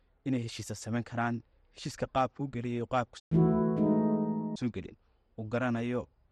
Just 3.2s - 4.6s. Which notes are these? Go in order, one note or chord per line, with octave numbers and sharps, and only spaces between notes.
E3 A3 E4 F#4
G#3 A3 D#4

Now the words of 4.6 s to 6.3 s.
soo gelin uu garanayo.